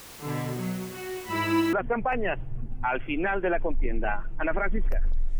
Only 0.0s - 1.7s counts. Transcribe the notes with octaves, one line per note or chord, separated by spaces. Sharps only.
B2 D3
F#3
F#4
G#2 E4 B5 E6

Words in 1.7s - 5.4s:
Las campañas al final de la contienda. Ana Francisca.